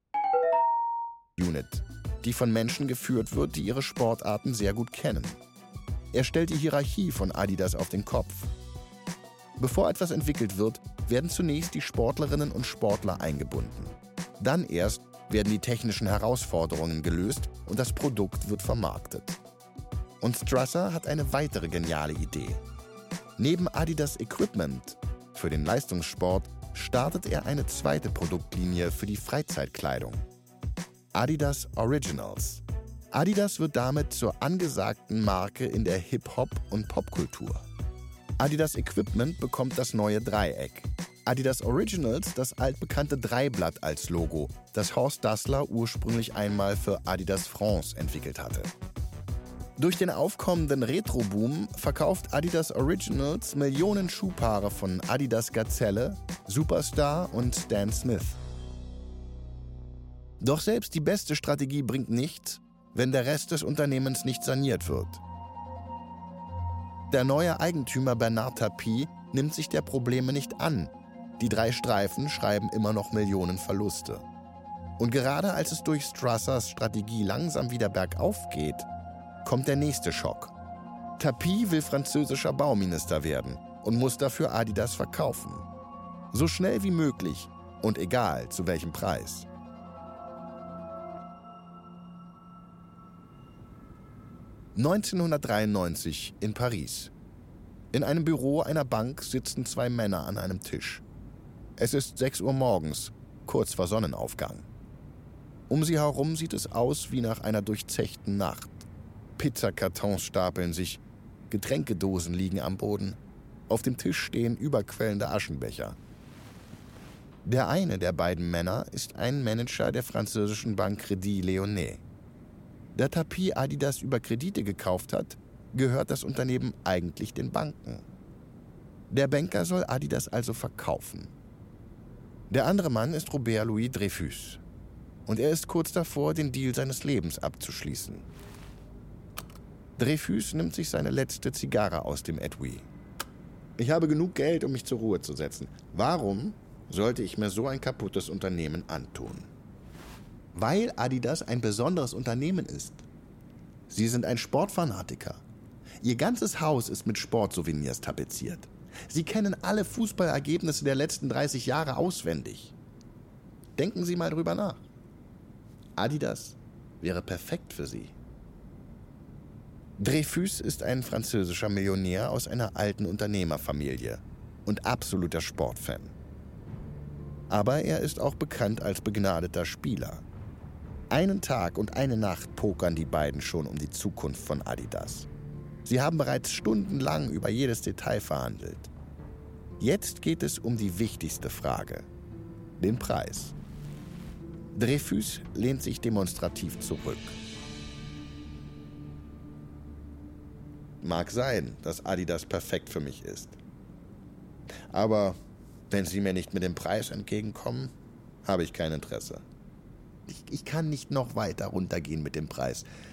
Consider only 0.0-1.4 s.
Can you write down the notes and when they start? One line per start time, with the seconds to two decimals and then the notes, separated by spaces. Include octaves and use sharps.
0.14 G#5
0.24 G5
0.33 B4
0.43 E5
0.53 A#5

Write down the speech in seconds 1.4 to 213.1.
Unit, die von Menschen geführt wird, die ihre Sportarten sehr gut kennen. Er stellt die Hierarchie von Adidas auf den Kopf Bevor etwas entwickelt wird, werden zunächst die Sportlerinnen und Sportler eingebunden. Dann erst werden die technischen Herausforderungen gelöst und das Produkt wird vermarktet. Und Strasser hat eine weitere geniale Idee. Neben Adidas Equipment für den Leistungssport startet er eine zweite Produktlinie für die Freizeitkleidung. Adidas Originals. Adidas wird damit zur angesagten Marke in der Hip-Hop- und Popkultur. Adidas Equipment bekommt das neue Dreieck. Adidas Originals das altbekannte Dreiblatt als Logo, das Horst Dassler ursprünglich einmal für Adidas France entwickelt hatte. Durch den aufkommenden Retro-Boom verkauft Adidas Originals Millionen Schuhpaare von Adidas Gazelle, Superstar und Stan Smith. Doch selbst die beste Strategie bringt nichts, wenn der Rest des Unternehmens nicht saniert wird. Der neue Eigentümer Bernard Tapie nimmt sich der Probleme nicht an. Die drei Streifen schreiben immer noch Millionen Und gerade als es durch Strassers Strategie langsam wieder bergauf geht, kommt der nächste Schock. Tapie will französischer Bauminister werden und muss dafür Adidas verkaufen. So schnell wie möglich und egal zu welchem Preis. ...1993 in Paris. In einem Büro einer Bank sitzen zwei Männer an einem Tisch. Es ist 6 Uhr morgens, kurz vor Sonnenaufgang. Um sie herum sieht es aus wie nach einer durchzechten Nacht. Pizzakartons stapeln sich, Getränkedosen liegen am Boden. Auf dem Tisch stehen überquellende Aschenbecher. Der eine der beiden Männer ist ein Manager der französischen Bank Crédit Lyonnais. Der Tapis Adidas über Kredite gekauft hat, gehört das Unternehmen eigentlich den Banken. Der Banker soll Adidas also verkaufen. Der andere Mann ist Robert Louis Dreyfus. Und er ist kurz davor, den Deal seines Lebens abzuschließen. Dreyfus nimmt sich seine letzte Zigarre aus dem Etui. Ich habe genug Geld, um mich zur Ruhe zu setzen. Warum sollte ich mir so ein kaputtes Unternehmen antun? Weil Adidas ein besonderes Unternehmen ist. Sie sind ein Sportfanatiker. Ihr ganzes Haus ist mit Sportsouvenirs tapeziert. Sie kennen alle Fußballergebnisse der letzten 30 Jahre auswendig. Denken Sie mal drüber nach. Adidas wäre perfekt für Sie. Dreyfus ist ein französischer Millionär aus einer alten Unternehmerfamilie und absoluter Sportfan. Aber er ist auch bekannt als begnadeter Spieler. Einen Tag und eine Nacht pokern die beiden schon um die Zukunft von Adidas. Sie haben bereits stundenlang über jedes Detail verhandelt. Jetzt geht es um die wichtigste Frage, den Preis. Dreyfus lehnt sich demonstrativ zurück. Mag sein, dass Adidas perfekt für mich ist. Aber wenn Sie mir nicht mit dem Preis entgegenkommen, habe ich kein Interesse. Ich, ich kann nicht noch weiter runtergehen mit dem Preis.